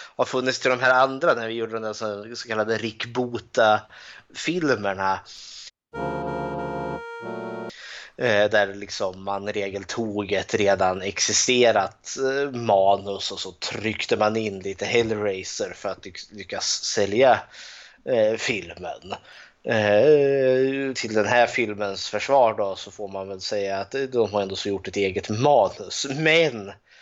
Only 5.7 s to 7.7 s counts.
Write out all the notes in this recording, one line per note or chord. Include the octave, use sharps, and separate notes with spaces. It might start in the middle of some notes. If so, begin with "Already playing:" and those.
D2 C#3 F3 A#4
A#4
A#4
A#2 F#3 A3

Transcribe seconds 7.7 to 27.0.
Eh, där liksom man i regel tog ett redan existerat eh, manus och så tryckte man in lite Hellraiser för att lyckas sälja eh, filmen eh, till den här filmens försvar då så får man väl säga att de har ändå så gjort ett eget manus. Men